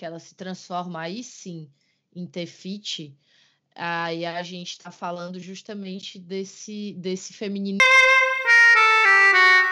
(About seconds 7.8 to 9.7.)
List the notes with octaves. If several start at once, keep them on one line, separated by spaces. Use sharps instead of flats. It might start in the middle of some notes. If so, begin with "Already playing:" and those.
Already playing: C5
A#4
A4
G4
F#4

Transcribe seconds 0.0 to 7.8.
ela se transforma aí sim em Tefiti, Aí a gente está falando justamente desse, desse feminino